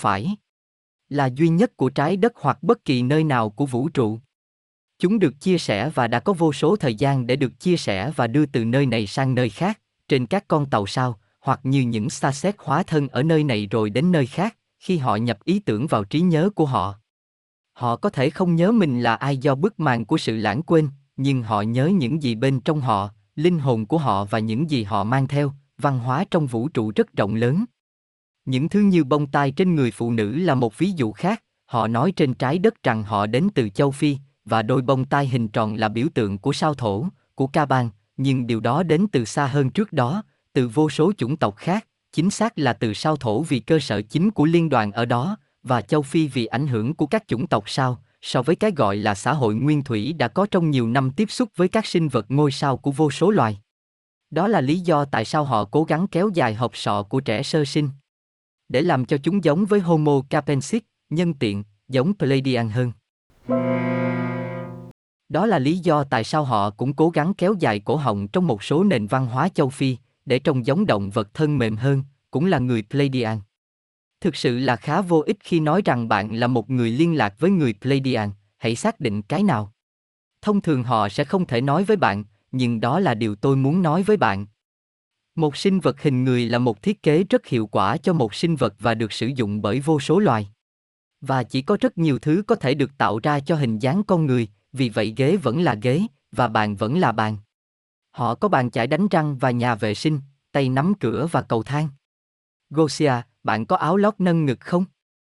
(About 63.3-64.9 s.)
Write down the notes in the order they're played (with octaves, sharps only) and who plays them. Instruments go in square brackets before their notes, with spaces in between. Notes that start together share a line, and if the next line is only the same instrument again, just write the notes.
[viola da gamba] B2 F3 [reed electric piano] B3 C5 E5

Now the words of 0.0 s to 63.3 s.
phải là duy nhất của trái đất hoặc bất kỳ nơi nào của vũ trụ. Chúng được chia sẻ và đã có vô số thời gian để được chia sẻ và đưa từ nơi này sang nơi khác, trên các con tàu sao, hoặc như những xa xét hóa thân ở nơi này rồi đến nơi khác, khi họ nhập ý tưởng vào trí nhớ của họ. Họ có thể không nhớ mình là ai do bức màn của sự lãng quên, nhưng họ nhớ những gì bên trong họ, linh hồn của họ và những gì họ mang theo, văn hóa trong vũ trụ rất rộng lớn. Những thứ như bông tai trên người phụ nữ là một ví dụ khác, họ nói trên trái đất rằng họ đến từ châu Phi, và đôi bông tai hình tròn là biểu tượng của sao thổ, của ca bang, nhưng điều đó đến từ xa hơn trước đó, từ vô số chủng tộc khác, chính xác là từ sao thổ vì cơ sở chính của liên đoàn ở đó, và châu Phi vì ảnh hưởng của các chủng tộc sao, so với cái gọi là xã hội nguyên thủy đã có trong nhiều năm tiếp xúc với các sinh vật ngôi sao của vô số loài. Đó là lý do tại sao họ cố gắng kéo dài hộp sọ của trẻ sơ sinh. Để làm cho chúng giống với Homo capensis, nhân tiện, giống Pleiadian hơn.